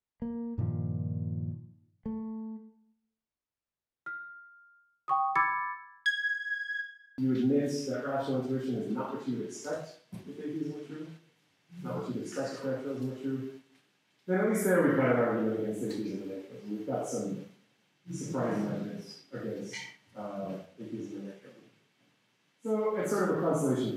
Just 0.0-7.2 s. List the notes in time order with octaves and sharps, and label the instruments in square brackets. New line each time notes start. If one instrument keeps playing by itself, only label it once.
[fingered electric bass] A#3
G2 A#2 D#3 F3
A3
[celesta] F6
G5 C#6 D#6
B5 D6 E6 G#6 A6 C#7
[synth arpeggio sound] G#6